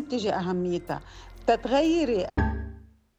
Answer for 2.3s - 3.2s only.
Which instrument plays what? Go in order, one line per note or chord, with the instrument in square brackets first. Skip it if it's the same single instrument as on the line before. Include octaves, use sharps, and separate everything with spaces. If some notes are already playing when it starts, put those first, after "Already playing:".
[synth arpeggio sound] C#2 G2 A3 G4 G#6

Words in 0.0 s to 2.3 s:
بتجي أهميتها. تتغيري